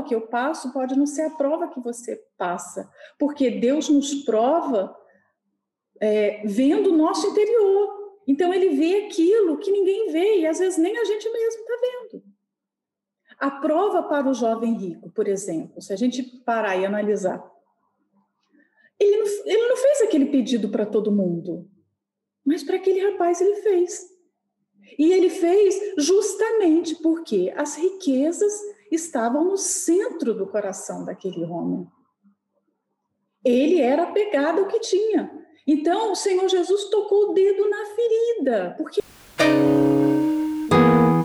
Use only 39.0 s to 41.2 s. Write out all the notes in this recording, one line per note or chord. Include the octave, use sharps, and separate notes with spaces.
C#3 D#4 B4 D5 D#5
E3 A#3 B3 G#4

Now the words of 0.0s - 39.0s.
que eu passo pode não ser a prova que você passa, porque Deus nos prova é, vendo o nosso interior. Então, ele vê aquilo que ninguém vê e às vezes nem a gente mesmo está vendo. A prova para o jovem rico, por exemplo, se a gente parar e analisar ele não, ele não fez aquele pedido para todo mundo, mas para aquele rapaz ele fez. E ele fez justamente porque as riquezas estavam no centro do coração daquele homem. Ele era apegado ao que tinha. Então, o Senhor Jesus tocou o dedo na ferida, porque